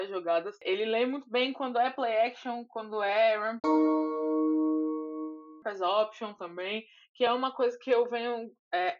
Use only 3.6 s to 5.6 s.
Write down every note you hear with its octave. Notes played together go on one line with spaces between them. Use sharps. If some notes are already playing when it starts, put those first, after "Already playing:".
D#4 A#4 C#6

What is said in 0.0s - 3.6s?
às jogadas. Ele lê muito bem quando é play action, quando é run